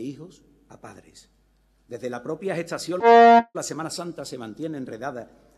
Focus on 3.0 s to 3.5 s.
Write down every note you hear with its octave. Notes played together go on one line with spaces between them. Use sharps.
A#3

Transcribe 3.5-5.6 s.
la Semana Santa se mantiene enredada